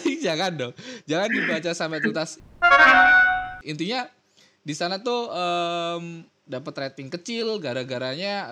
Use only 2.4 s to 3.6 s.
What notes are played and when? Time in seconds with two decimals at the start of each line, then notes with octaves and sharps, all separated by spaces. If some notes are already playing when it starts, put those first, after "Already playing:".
2.63 F5
2.71 C#5
2.78 D#4
2.85 C4
2.93 F#5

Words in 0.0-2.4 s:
Jangan dong. Jangan dibaca sampai tuntas.